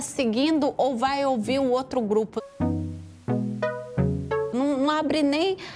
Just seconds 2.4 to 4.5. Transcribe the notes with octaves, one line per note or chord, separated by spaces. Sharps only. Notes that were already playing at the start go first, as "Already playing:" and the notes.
Already playing: C#5
F#2 E3 B3 D#4
B2 G#3 B3
B4 D#5
E2 C#3 F#3
A4 C#5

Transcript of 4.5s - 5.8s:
Não, não abre nem